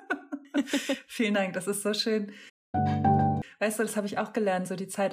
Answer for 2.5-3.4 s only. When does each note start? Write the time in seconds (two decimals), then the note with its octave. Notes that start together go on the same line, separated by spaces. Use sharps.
2.74 G2 D3 A3 F#5
3.04 G2 D3 A3 G5
3.19 G5